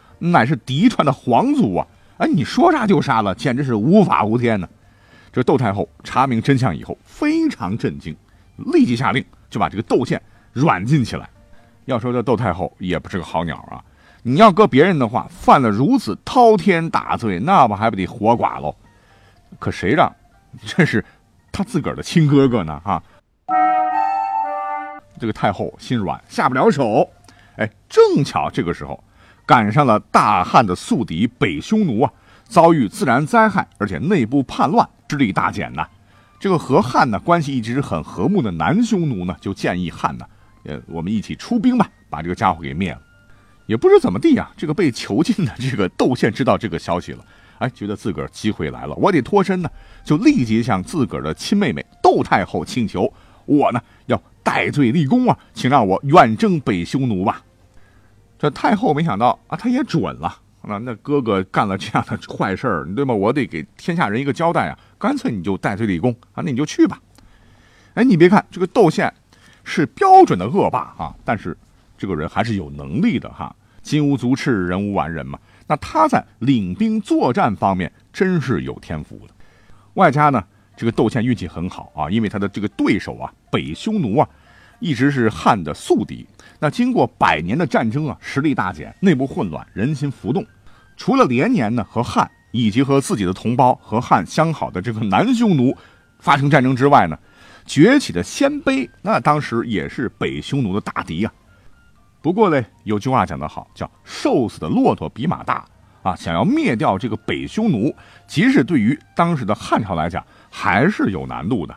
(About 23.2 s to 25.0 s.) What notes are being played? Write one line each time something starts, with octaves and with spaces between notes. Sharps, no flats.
D#4 F#5 E6
G5 A5
D4